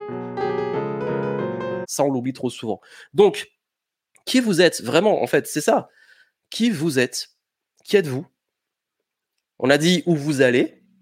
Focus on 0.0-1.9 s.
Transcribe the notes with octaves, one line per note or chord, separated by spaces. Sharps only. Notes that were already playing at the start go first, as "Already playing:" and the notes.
Already playing: G#4
B2 F#3
G4
B2 F#3 G#4
G4
G#4
C#3 F3 G#3 A4
B4
C#3 F3 G#3 A#4
B4
A#2 F#3 C5
C5
F#3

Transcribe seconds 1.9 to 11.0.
Ça, on l'oublie trop souvent. Donc, qui vous êtes vraiment, en fait, c'est ça. Qui vous êtes Qui êtes-vous? On a dit où vous allez,